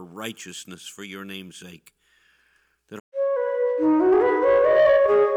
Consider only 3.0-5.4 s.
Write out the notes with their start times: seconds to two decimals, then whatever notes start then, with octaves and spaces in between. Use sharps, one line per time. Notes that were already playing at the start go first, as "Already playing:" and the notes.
3.14 C#5
3.36 B4
3.79 D#4
4.01 F#4
4.13 G#4
4.21 B4
4.43 C#5
4.65 D#5
4.86 C#5
5.08 G#4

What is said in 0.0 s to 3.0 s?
righteousness for your name's sake, that